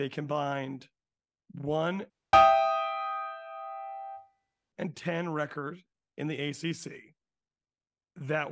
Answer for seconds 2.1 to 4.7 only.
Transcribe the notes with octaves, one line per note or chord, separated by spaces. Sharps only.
E5 G5 D#6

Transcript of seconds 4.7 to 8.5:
and 10 record in the ACC. That